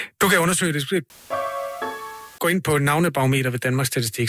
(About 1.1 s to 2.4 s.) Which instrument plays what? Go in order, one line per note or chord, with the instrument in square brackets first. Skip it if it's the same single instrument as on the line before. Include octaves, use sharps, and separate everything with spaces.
[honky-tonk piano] C#5 E5 F5 C#6 D6 G6
A4 C#6 G#6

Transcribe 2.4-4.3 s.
Gå ind på navnebarometer ved Danmarks Statistik.